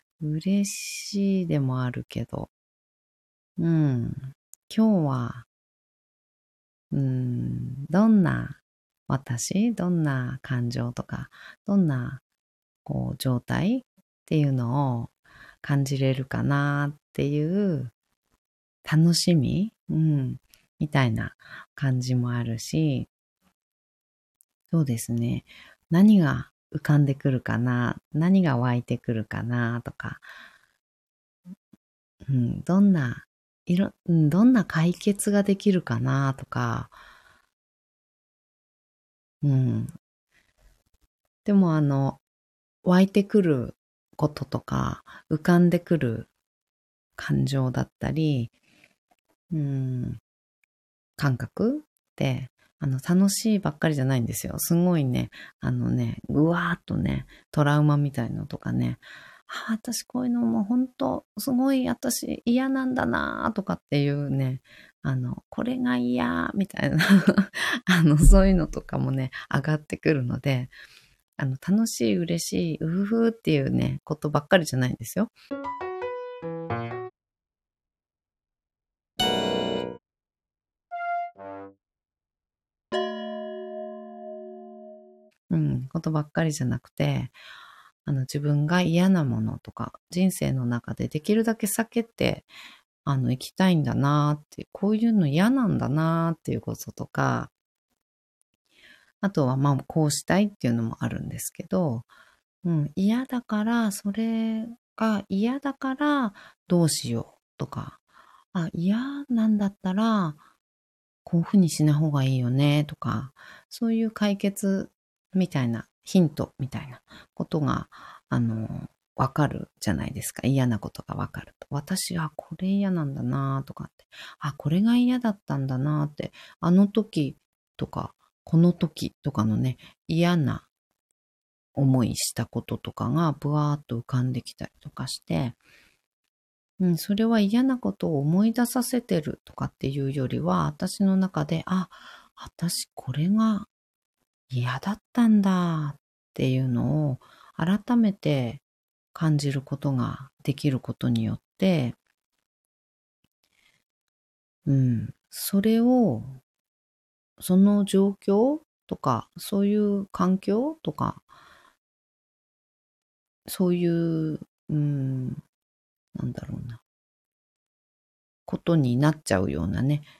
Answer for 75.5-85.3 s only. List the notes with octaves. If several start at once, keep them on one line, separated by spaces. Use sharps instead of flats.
C#4
B5
F#4
B4
E3
A#2
F#4
B1 F#2 G3 A3 A#3 B4 F#5
F5
G2
A3 F#4 D#5 F5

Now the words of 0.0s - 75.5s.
嬉しいでもあるけど、うん、今日は、うん、どんな私、どんな感情とか、どんなこう状態っていうのを感じれるかなっていう楽しみ、うん、みたいな感じもあるし、そうですね。何が浮かんでくるかな、何が湧いてくるかなとか、うん、どんな、いろ、どんな解決ができるかなとか、うん。でもあの、湧いてくることとか、浮かんでくる感情だったり、うん、感覚って、あの、楽しいばっかりじゃないんですよ。すごいね、あのね、ぐわーっとね、トラウマみたいのとかね、あ、私こういうのも本当すごい私嫌なんだなとかっていうね、あの、これが嫌みたいなあの、そういうのとかもね、上がってくるので、あの、楽しい、嬉しい、うふふっていうね、ことばっかりじゃないんですよ。